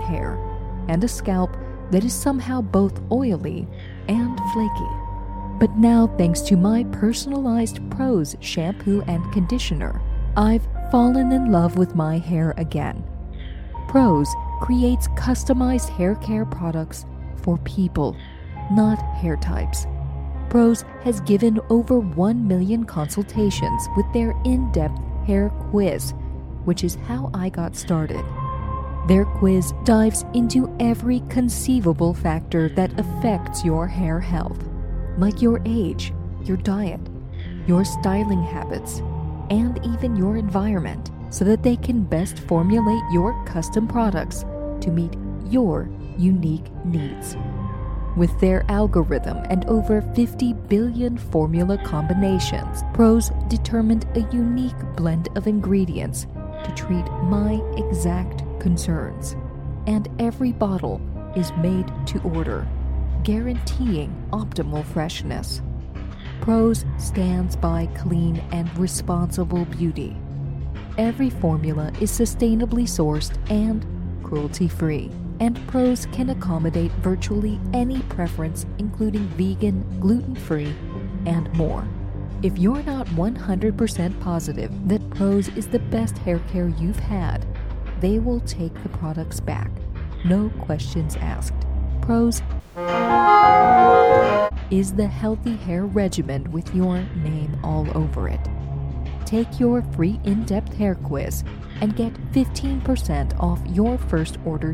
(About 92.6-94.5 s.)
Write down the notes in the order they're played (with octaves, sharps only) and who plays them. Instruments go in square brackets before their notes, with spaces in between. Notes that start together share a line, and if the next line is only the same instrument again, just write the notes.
[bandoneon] F3
A#3
[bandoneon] F4 [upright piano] G#5
[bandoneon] G#4
[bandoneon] F3 [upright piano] F#5
[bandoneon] A#3
[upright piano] F#5
[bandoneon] F4
[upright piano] A#4
C5
[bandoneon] G#4
[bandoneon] A#2 [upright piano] C5
[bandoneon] G#3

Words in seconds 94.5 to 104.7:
is the healthy hair regimen with your name all over it. Take your free in depth hair quiz and get 15% off your first order